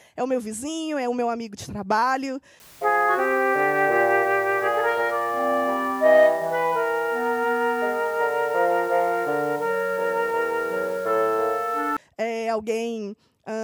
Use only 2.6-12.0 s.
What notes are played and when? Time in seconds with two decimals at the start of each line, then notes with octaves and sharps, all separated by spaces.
2.81 F3 G#4
3.09 F#4
3.17 C4 G4
3.53 D3
3.90 A#2
4.24 A#2
4.60 A#2 G#4
4.76 A4
4.84 A#4
4.97 A#2
5.09 D5
5.32 C4
5.67 G3
6.03 E3 D#5
6.39 E3
6.51 B4
6.75 E3 A#4
7.10 B3
7.46 B3
7.82 G#3
8.18 D3
8.53 F3
8.90 F3
9.25 D3
9.60 F#3 A#4
9.97 E2
10.32 E2
10.67 F#3
11.04 A2 A4
11.39 A#3
11.74 D4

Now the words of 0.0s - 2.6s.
É o meu vizinho, é o meu amigo de trabalho,